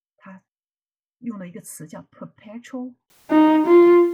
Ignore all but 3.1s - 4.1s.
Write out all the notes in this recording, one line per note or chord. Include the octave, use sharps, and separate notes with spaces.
D#4
F4